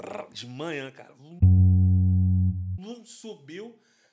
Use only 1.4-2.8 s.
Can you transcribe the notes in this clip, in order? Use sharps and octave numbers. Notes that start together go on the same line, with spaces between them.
F#2